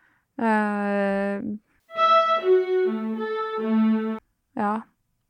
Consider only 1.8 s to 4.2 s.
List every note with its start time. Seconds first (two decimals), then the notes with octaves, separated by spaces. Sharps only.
1.94 E5
2.40 F#4
2.87 A3
3.17 A4
3.61 A3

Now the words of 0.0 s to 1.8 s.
Uh,